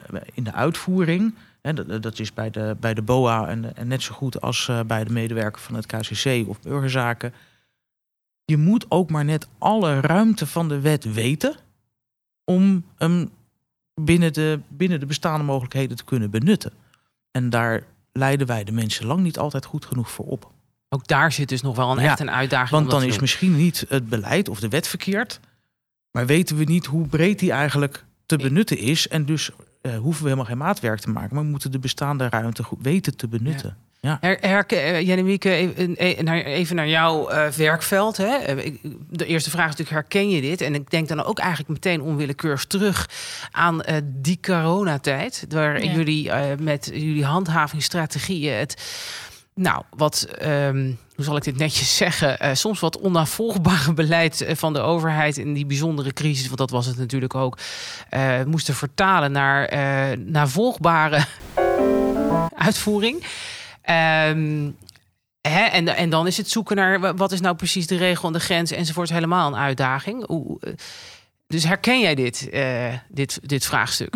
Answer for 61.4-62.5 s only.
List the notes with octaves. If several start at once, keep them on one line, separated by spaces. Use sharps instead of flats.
F4 G4 C5 C#5 F#5
G3 A3 C4 G4 D5
A3 C#4 D4
E3 E4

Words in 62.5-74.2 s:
uitvoering. Um, Hè? En, en dan is het zoeken naar wat is nou precies de regel en de grens enzovoort helemaal een uitdaging. Eh, dus herken jij dit, uh, dit, dit vraagstuk?